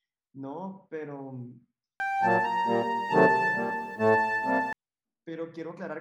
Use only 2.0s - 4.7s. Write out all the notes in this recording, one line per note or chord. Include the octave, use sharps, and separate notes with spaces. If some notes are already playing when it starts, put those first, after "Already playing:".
Already playing: G5
A#2 F#3 A#3 A5
A#5
A#2 G3 A#3
C3 D#3 F#3 A3 A5
A#2 G3 A#3
A2 A3 A5
C3 G3 A#3